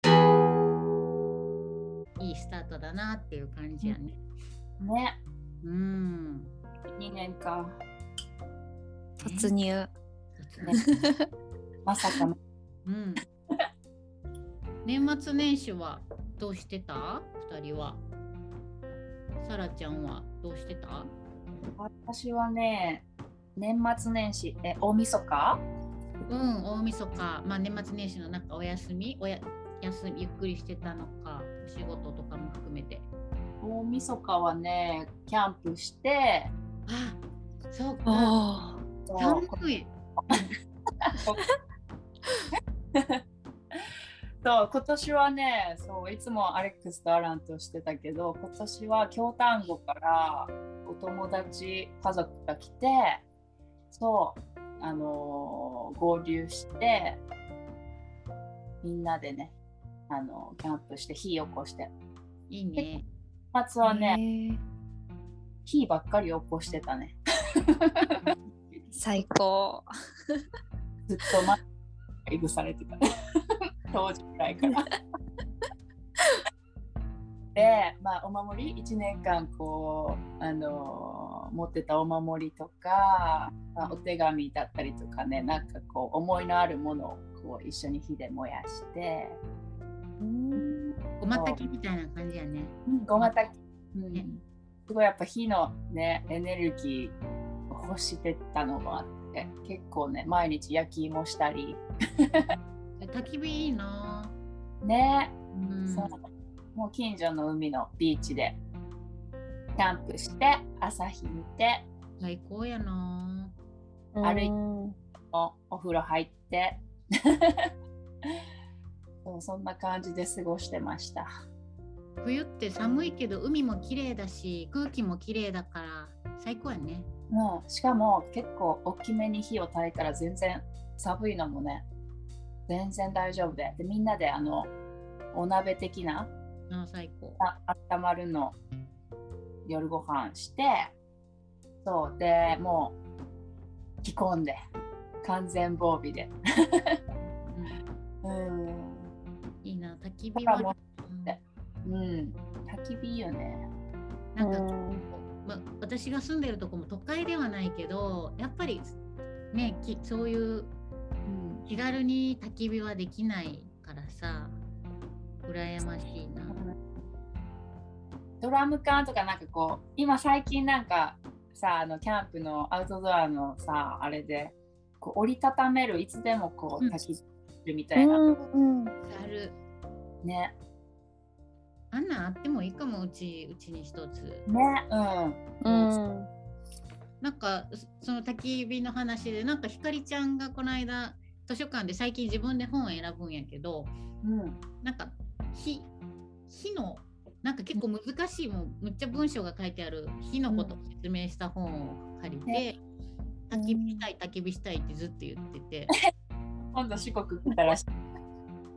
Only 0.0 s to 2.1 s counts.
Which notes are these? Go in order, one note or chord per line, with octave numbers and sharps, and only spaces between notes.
E2 B3 G4 G#4 G#5 B5